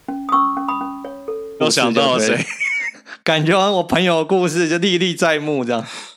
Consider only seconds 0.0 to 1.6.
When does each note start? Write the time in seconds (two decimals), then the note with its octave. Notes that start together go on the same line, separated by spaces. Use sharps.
0.08 C#4
0.29 D#6
0.32 C#4 C#6 E6
0.57 C#4
0.68 B5 D#6
0.81 C#4
1.05 C#5
1.28 A4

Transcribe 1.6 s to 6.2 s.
又想到了谁？感觉我朋友的故事就历历在目这样。